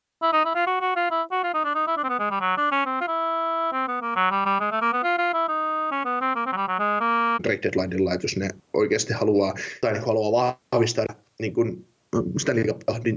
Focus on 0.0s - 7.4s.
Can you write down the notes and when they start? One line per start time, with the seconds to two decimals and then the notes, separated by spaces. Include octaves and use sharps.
0.23 E4
0.33 D#4
0.45 E4
0.55 F4
0.67 F#4
0.81 F#4
0.96 F4
1.11 E4
1.32 F#4
1.44 F4
1.54 D#4
1.64 D4
1.75 D#4
1.87 E4
1.97 D4
2.04 C4
2.09 B3
2.19 G#3
2.31 G3
2.41 F#3
2.57 D4
2.72 C#4
2.86 C4
3.01 F4
3.08 E4
3.72 C4
3.88 B3
4.02 A#3
4.16 F#3
4.31 G3
4.46 G3
4.60 G#3
4.72 A3
4.81 A#3
4.93 B3
5.03 F4
5.18 F4
5.33 E4
5.48 D#4
5.92 C#4
6.05 B3
6.21 C4
6.35 A#3
6.46 C4
6.53 F#3
6.56 G3
6.68 F#3
6.79 G#3
7.01 A#3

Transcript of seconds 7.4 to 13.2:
trade deadlineilla, että jos ne oikeasti haluaa, tai niin haluaa vahvistaa niin kuin Stanley Cupin